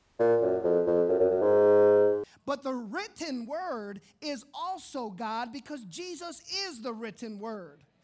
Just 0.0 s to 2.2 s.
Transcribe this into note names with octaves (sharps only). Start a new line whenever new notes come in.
A#2
F#2
F2
F2
F#2
F#2
F#2
G#2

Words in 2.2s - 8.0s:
But the written word is also God because Jesus is the written word.